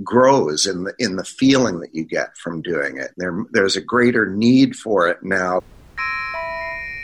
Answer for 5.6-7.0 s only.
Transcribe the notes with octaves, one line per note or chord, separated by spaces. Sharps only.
C6 E6 G#6 A#6 D7 D#7
E5 B5 B6
C7